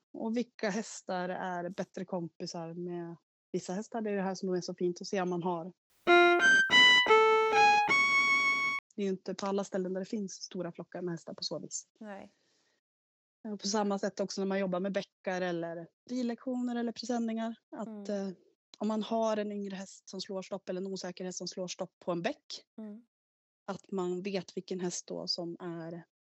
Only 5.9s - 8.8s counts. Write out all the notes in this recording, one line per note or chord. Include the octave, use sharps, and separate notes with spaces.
F4
G6
B5
A4
G#5
C#6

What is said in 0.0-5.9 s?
Och vilka hästar är bättre kompisar med vissa hästar, det är det här som är så fint att se om man har.